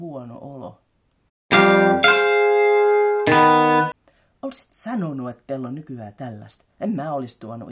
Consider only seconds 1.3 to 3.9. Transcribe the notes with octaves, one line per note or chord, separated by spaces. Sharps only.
F2 G3 G4 F5
G#4 C5 F5
D#3 B3